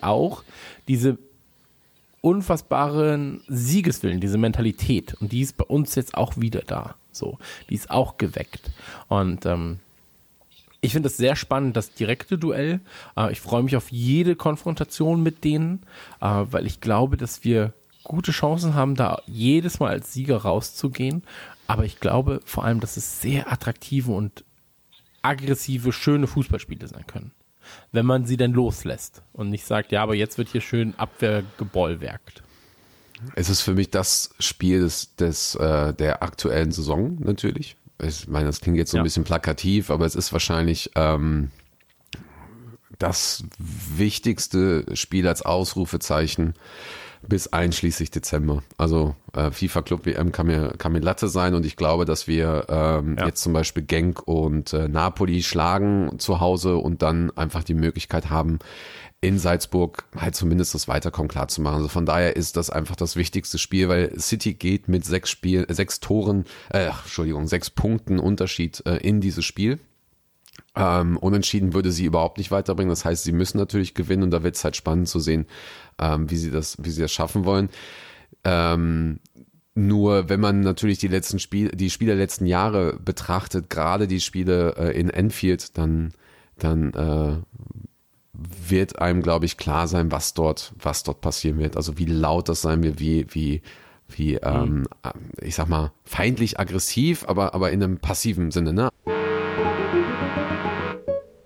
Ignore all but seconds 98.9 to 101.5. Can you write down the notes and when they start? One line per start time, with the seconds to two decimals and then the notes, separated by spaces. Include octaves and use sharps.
99.07 F#2 D#3 G#3 A4
99.58 A4
99.65 G#4
99.79 G4
99.93 F4
100.08 B3
100.21 C#4
100.36 D4
100.50 D#4
100.65 G#4
100.79 B4
101.08 C#5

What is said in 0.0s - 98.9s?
auch diese unfassbaren Siegeswillen, diese Mentalität. Und die ist bei uns jetzt auch wieder da. So, die ist auch geweckt. Und ähm, ich finde das sehr spannend, das direkte Duell. Äh, ich freue mich auf jede Konfrontation mit denen, äh, weil ich glaube, dass wir gute Chancen haben, da jedes Mal als Sieger rauszugehen. Aber ich glaube vor allem, dass es sehr attraktive und aggressive, schöne Fußballspiele sein können. Wenn man sie denn loslässt und nicht sagt, ja, aber jetzt wird hier schön Abwehr gebollwerkt. Es ist für mich das Spiel des, des äh, der aktuellen Saison natürlich. Ich meine, das klingt jetzt so ein Ja. bisschen plakativ, aber es ist wahrscheinlich ähm, das wichtigste Spiel als Ausrufezeichen bis einschließlich Dezember. Also äh, FIFA Club WM kann mir, kann mir Latte sein und ich glaube, dass wir ähm, Ja. jetzt zum Beispiel Genk und äh, Napoli schlagen zu Hause und dann einfach die Möglichkeit haben, in Salzburg halt zumindest das Weiterkommen klar zu machen. Also von daher ist das einfach das wichtigste Spiel, weil City geht mit sechs Spiel, sechs Toren, äh, Entschuldigung, sechs Punkten Unterschied äh, in dieses Spiel. Ähm, unentschieden würde sie überhaupt nicht weiterbringen. Das heißt, sie müssen natürlich gewinnen und da wird es halt spannend zu sehen, ähm, wie sie das, wie sie das schaffen wollen. Ähm, nur wenn man natürlich die letzten Spiele, die Spiele der letzten Jahre betrachtet, gerade die Spiele äh, in Enfield, dann, dann äh, wird einem, glaube ich, klar sein, was dort, was dort passieren wird. Also wie laut das sein wird, wie, wie, wie, ähm, ich sag mal, feindlich aggressiv, aber, aber in einem passiven Sinne, ne?